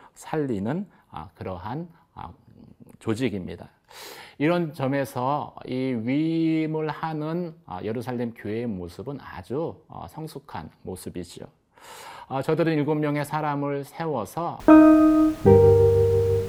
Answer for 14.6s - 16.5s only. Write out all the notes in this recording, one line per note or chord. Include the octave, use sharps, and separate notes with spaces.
D#4 E5 D#6
D2 G2 G4 A#4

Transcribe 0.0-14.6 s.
살리는 아, 그러한 아, 조직입니다. 이런 점에서 이 위임을 하는 아, 예루살렘 교회의 모습은 아주 어, 성숙한 모습이죠. 어, 저들은 일곱 명의 사람을 세워서